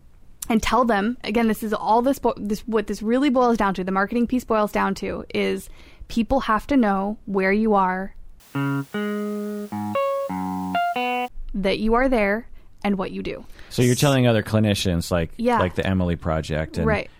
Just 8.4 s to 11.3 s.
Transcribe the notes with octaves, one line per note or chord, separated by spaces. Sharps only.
C#3
G#3
G#2
C#5
F#2
F5
B3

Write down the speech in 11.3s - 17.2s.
that you are there and what you do So you're telling other clinicians, like Yeah. like the Emily Project and Right.